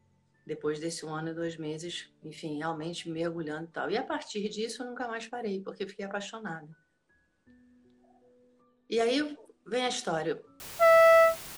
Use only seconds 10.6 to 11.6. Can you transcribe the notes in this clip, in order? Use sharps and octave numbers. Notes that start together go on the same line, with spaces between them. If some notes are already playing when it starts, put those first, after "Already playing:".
E5